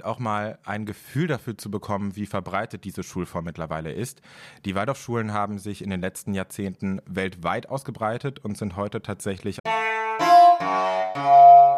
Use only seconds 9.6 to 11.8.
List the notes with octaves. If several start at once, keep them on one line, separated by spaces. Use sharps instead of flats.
A3
E4 F4
F#2
C#3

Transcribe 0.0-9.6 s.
auch mal ein Gefühl dafür zu bekommen, wie verbreitet diese Schulform mittlerweile ist. Die Waldorfschulen haben sich in den letzten Jahrzehnten weltweit ausgebreitet und sind heute tatsächlich